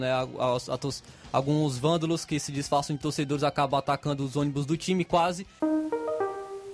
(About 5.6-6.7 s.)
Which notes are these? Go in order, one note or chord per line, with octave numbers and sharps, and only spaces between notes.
D#4
A#4
D#5
G4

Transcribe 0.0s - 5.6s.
né? Alguns vândalos que se disfarçam de torcedores acabam atacando os ônibus do time, quase